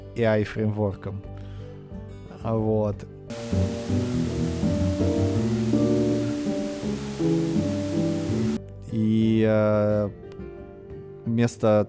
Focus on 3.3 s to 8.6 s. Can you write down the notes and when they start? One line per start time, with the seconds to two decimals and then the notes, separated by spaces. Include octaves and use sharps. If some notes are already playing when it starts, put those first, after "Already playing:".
Already playing: A#2
3.52 F#2 G3 A#3
3.89 G2 B2
4.14 E2
4.26 A#3 E4
4.38 E2
4.62 E2 G2
4.81 F#2
4.99 F#2 D3 A#3 E4
5.18 G2
5.35 D2 A#2
5.72 D3 A#3 D4 F#4
6.09 D3
6.46 G3 C#4
6.82 C#2
7.19 C#3 E3
7.56 G2
7.92 E3 G3
8.29 D2 A#2